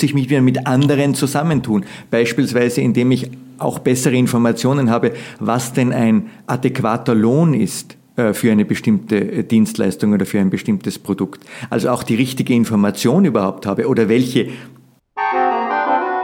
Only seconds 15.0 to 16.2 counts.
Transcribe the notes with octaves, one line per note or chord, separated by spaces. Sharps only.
G#4 G5 A5 A#5 C#6
C4 F#4
A#3 G#4 A#5
D4 B4 G5 C6
C4 D4 F4
F#4 B4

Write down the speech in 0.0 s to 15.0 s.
ich mich wieder mit anderen zusammentun. Beispielsweise, indem ich auch bessere Informationen habe, was denn ein adäquater Lohn ist äh, für eine bestimmte Dienstleistung oder für ein bestimmtes Produkt. Also auch die richtige Information überhaupt habe oder welche äh,